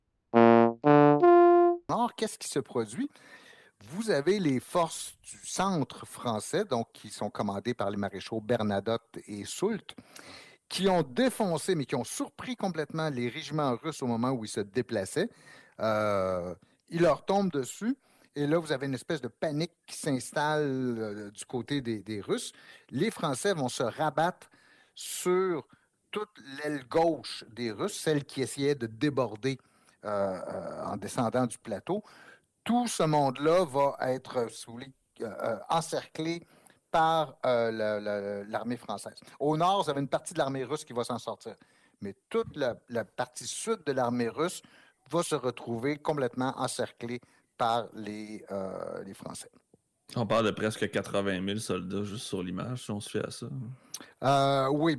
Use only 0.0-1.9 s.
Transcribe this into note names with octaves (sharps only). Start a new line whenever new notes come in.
A#2
D3
F4